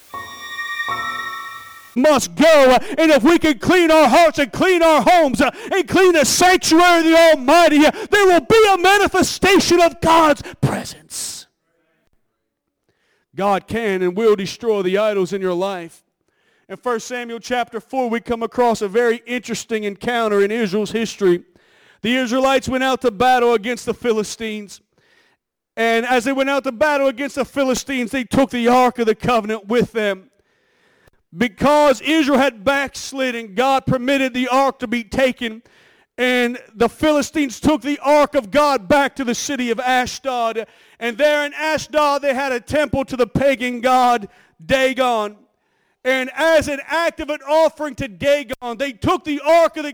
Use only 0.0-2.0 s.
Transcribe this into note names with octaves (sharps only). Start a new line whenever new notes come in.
C#6 D6 A#6
C#6 E6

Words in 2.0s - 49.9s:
must go. And if we can clean our hearts and clean our homes and clean the sanctuary of the Almighty, there will be a manifestation of God's presence. God can and will destroy the idols in your life. In 1 Samuel chapter 4, we come across a very interesting encounter in Israel's history. The Israelites went out to battle against the Philistines. And as they went out to battle against the Philistines, they took the Ark of the Covenant with them. Because Israel had backslidden, God permitted the Ark to be taken. And the Philistines took the Ark of God back to the city of Ashdod. And there in Ashdod, they had a temple to the pagan god Dagon. And as an act of an offering to Dagon, they took the Ark of the